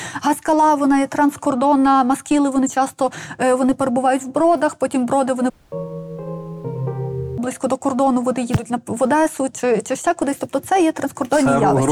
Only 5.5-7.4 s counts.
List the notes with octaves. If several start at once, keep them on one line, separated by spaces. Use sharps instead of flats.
E3 A#4 C#5
E3 G#4 C5
C3 A#4
C5
G4 A#4
E2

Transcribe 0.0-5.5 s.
Гаскала вона є транскордонна, маскіли вони часто е, вони перебувають в бродах, потім броди вони